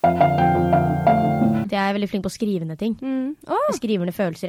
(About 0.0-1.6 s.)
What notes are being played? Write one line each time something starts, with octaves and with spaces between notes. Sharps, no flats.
F2 F5
D3 F5
F2 G5
F2
D3 F5
D3
A3 F5
D3
A2